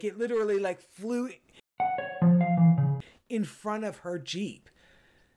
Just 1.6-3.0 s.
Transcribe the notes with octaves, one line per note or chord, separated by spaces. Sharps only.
F#5
C#5
F3
F5
E3
C#3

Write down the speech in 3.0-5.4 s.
in front of her Jeep.